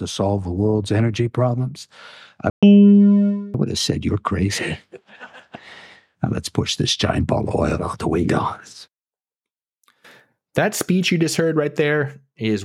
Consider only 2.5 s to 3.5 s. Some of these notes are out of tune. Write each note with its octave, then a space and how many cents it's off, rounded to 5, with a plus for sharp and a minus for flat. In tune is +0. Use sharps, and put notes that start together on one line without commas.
G#3 -45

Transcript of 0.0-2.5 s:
to solve the world's energy problems, I